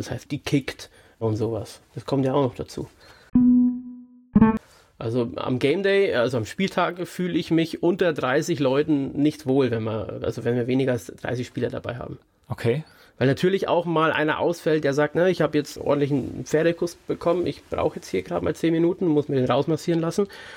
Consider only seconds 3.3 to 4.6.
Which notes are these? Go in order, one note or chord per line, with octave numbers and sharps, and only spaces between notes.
B3
G#3
A3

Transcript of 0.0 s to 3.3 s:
Das heißt, die kickt und sowas. Das kommt ja auch noch dazu.